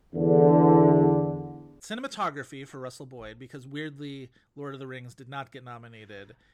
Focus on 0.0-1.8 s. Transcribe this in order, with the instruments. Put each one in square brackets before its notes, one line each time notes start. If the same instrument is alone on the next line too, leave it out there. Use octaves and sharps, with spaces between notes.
[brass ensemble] E2 D3